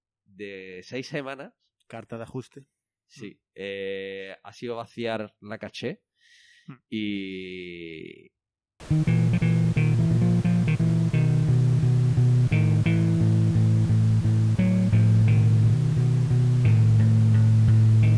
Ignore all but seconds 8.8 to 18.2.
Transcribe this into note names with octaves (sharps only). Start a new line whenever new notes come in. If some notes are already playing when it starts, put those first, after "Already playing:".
D#3
A#2 E3
F3
A#2 E3
A#2 D#3
E3
A#2
F3
A#2 F3
D#3
A#2 E3
B2 D#3
B2
B2
B2
A2 D#3
A2 E3
A2
A2
A2
A2
A2 F#3
A2 F3
B2 D#3
B2
B2
B2
A2 D#3
A2
A2
A2
D#3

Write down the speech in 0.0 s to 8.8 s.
de seis semanas. Carta de ajuste. Sí, eh, ha sido vaciar la caché y,